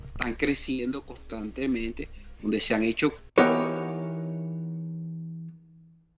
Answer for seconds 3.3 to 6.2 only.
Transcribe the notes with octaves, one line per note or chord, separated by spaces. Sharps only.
E3 B3 D#4 G4 A#4 C#5